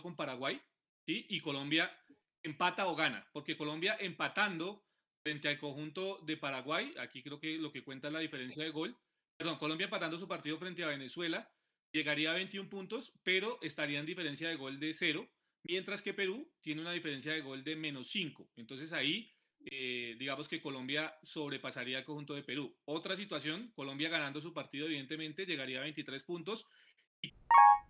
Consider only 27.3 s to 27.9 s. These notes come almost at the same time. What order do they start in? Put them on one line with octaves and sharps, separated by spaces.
A#5 C#6 G#5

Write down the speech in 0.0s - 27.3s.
con Paraguay, ¿sí? Y Colombia empata o gana, porque Colombia empatando frente al conjunto de Paraguay, aquí creo que lo que cuenta es la diferencia de gol, perdón, Colombia empatando su partido frente a Venezuela, llegaría a 21 puntos, pero estaría en diferencia de gol de 0, mientras que Perú tiene una diferencia de gol de menos 5. Entonces ahí, eh, digamos que Colombia sobrepasaría al conjunto de Perú. Otra situación, Colombia ganando su partido, evidentemente, llegaría a 23 puntos y